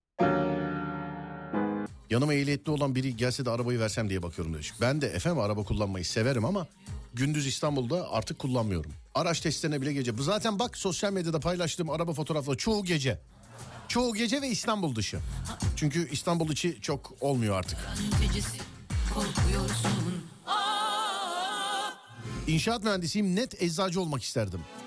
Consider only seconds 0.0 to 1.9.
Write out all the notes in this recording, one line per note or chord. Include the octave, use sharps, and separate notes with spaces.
D#2 D3 F#3 A#3 C#4
G#2 D#3 G#3 B3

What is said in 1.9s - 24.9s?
Yanıma ehliyetli olan biri gelse de arabayı versem diye bakıyorum demiş. Ben de efendim araba kullanmayı severim ama gündüz İstanbul'da artık kullanmıyorum. Araç testlerine bile gece. Zaten bak sosyal medyada paylaştığım araba fotoğrafları çoğu gece. Çoğu gece ve İstanbul dışı. Çünkü İstanbul içi çok olmuyor artık. İnşaat mühendisiyim net eczacı olmak isterdim.